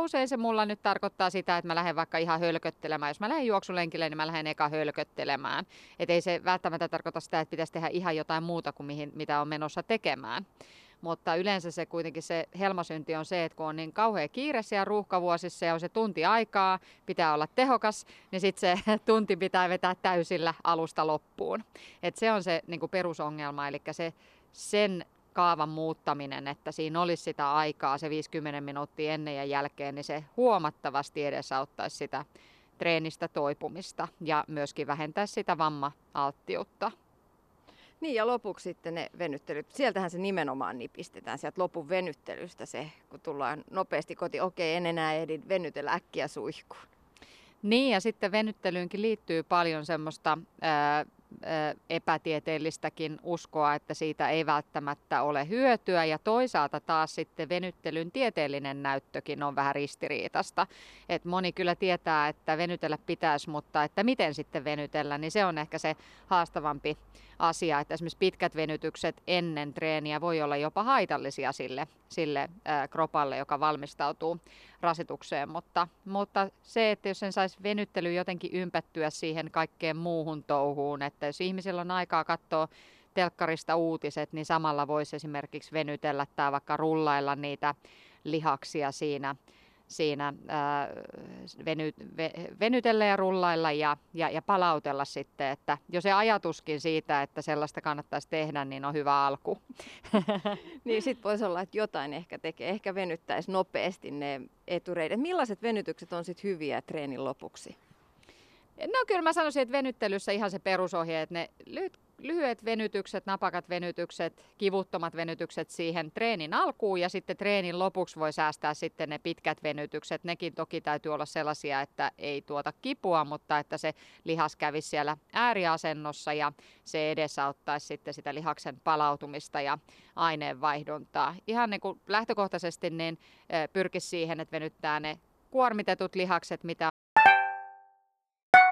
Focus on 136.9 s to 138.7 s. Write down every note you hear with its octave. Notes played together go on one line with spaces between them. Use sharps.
A5
G5
F#5